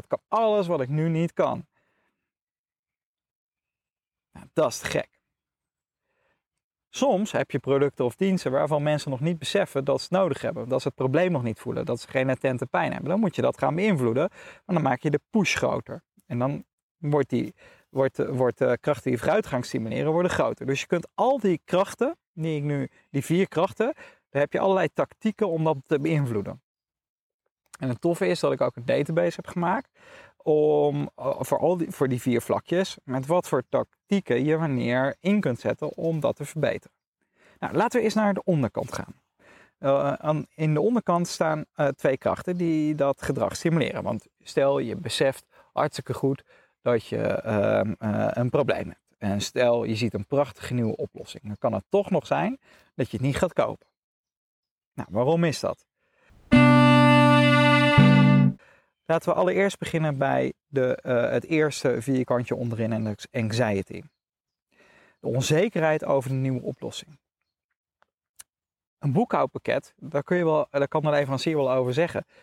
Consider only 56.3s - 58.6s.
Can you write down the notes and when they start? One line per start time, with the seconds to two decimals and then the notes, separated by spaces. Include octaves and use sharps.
56.53 C3 B3 D4
57.98 C#3 G3 B3